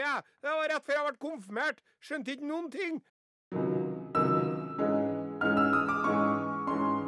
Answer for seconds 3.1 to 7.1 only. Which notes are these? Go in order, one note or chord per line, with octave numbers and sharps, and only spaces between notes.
C#2 C3 D#3 F#3
C#2 C3 D#3 F#3 E6
G#2 E3 G#3 C#4
G#2 E3 G#3 C#4 F6
E6
D#6
D6
G#2 E3 G#3 C#4 C#6
G#2 E3 G#3 C#4 C6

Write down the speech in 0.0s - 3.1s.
jeg. Det var rett før jeg ble konfirmert. Skjønte ikke noen ting.